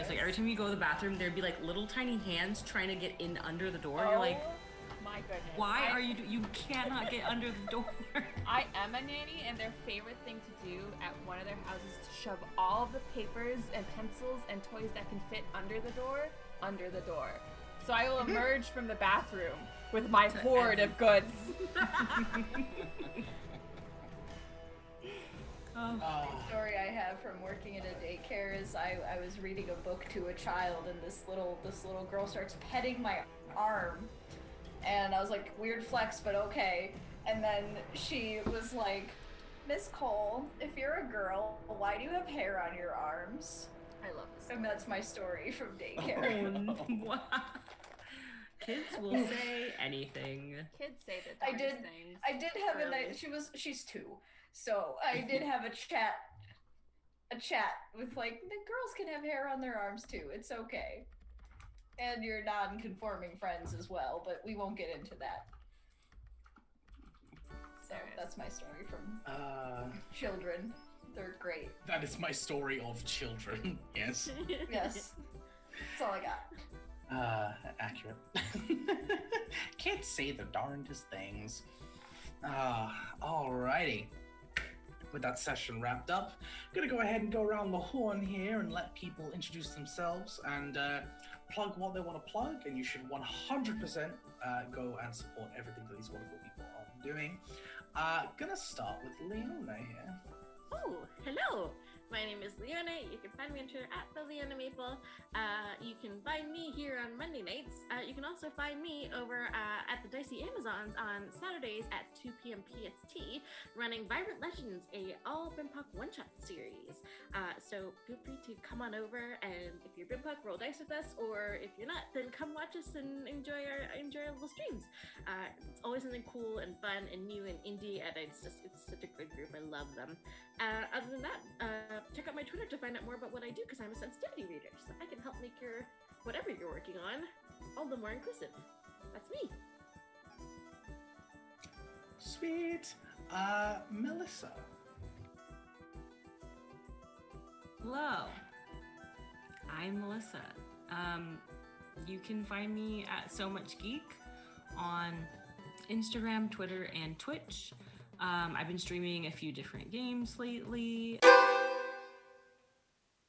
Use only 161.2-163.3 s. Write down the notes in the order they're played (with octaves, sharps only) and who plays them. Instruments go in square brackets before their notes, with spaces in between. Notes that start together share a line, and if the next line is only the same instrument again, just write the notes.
[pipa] B3 G4 B4 C5